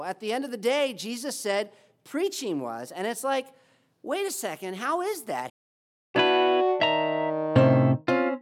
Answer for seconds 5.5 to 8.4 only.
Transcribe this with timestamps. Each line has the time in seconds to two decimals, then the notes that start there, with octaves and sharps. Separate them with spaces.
6.16 B3 D4 E4 F#4 B4
6.81 D#3 E5 A#5
7.56 A2 C3 C#4 C5 E5
8.08 C4 C#4 F4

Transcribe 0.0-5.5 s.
At the end of the day, Jesus said preaching was. And it's like, wait a second, how is that?